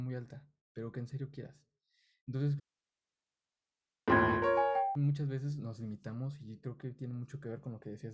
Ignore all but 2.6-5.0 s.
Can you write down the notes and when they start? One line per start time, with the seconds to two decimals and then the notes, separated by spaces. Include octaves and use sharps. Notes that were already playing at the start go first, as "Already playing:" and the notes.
4.08 G1 D#2 A2 F4 C6 G#6
4.42 A#4 C#5
4.57 G#5
4.75 G5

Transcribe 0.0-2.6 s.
muy alta, pero que en serio quieras. Entonces